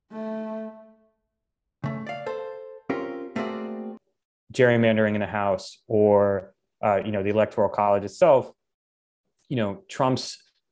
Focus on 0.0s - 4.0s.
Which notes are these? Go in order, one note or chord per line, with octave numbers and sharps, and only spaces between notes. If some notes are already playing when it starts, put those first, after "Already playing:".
A3
C#3 A3
D5 F5
A4 C5
C4 C#4 F4 G4 A#4
A3 A#3 C4 F#4 G#4 D5